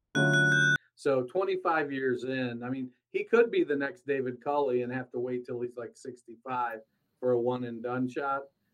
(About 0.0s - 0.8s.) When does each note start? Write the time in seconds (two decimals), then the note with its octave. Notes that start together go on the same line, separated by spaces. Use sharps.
0.15 D3 F#3 A3 C#4 F4 F#6
0.34 F#6
0.52 G6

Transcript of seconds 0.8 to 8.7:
So 25 years in, I mean, he could be the next David Culley and have to wait till he's like 65 for a one and done shot.